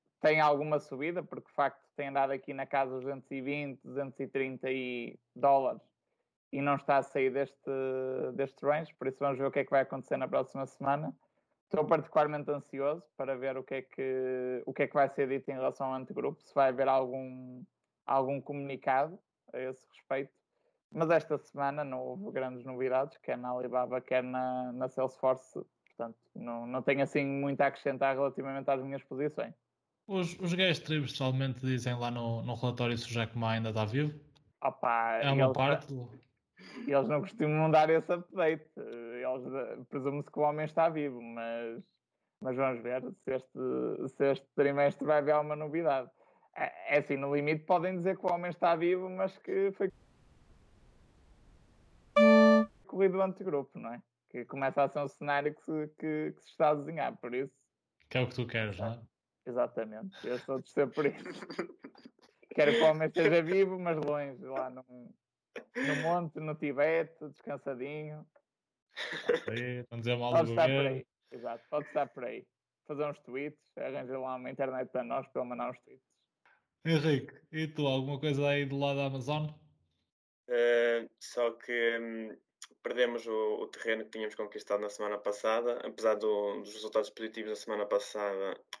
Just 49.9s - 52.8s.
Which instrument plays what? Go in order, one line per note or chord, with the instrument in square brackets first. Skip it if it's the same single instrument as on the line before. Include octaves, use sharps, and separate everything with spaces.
[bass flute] A3 [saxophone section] D5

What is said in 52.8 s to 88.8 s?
corrido antigrupo, não é? Que começa a ser um cenário que se, que, que se está a desenhar, por isso. Que é o que tu queres, não é? Exatamente, eu sou de ser por isso. Quero que o homem esteja vivo, mas longe, lá no, no monte, no Tibete, descansadinho. não dizer mal do governo. Exato, pode estar por aí. Fazer uns tweets, arranjar lá uma internet para nós para ele mandar uns tweets. Henrique, e tu, alguma coisa aí do lado da Amazon? Uh, só que um, perdemos o, o, terreno que tínhamos conquistado na semana passada. Apesar do, dos resultados positivos da semana passada,